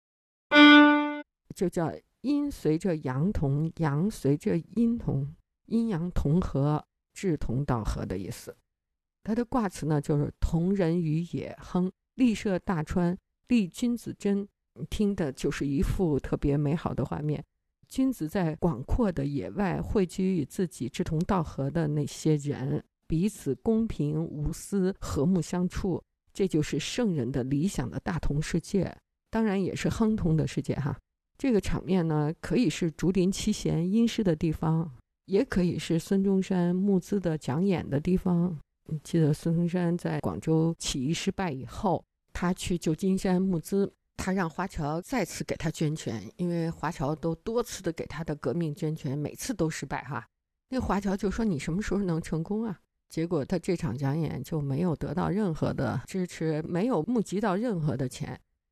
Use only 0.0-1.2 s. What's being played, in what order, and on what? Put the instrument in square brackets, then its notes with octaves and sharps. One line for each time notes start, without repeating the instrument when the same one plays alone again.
[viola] D4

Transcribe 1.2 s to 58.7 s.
就叫阴随着阳同，阳随着阴同，阴阳同和，志同道合的意思。它的卦辞呢，就是同人于野，亨，立涉大川，立君子贞，听的就是一幅特别美好的画面。君子在广阔的野外汇聚与自己志同道合的那些人。彼此公平无私、和睦相处，这就是圣人的理想的大同世界，当然也是亨通的世界哈。这个场面呢，可以是竹林七贤吟诗的地方，也可以是孙中山募资的讲演的地方。记得孙中山在广州起义失败以后，他去旧金山募资，他让华侨再次给他捐钱，因为华侨都多次的给他的革命捐钱，每次都失败哈。那华侨就说：“你什么时候能成功啊？”结果他这场讲演就没有得到任何的支持，没有募集到任何的钱。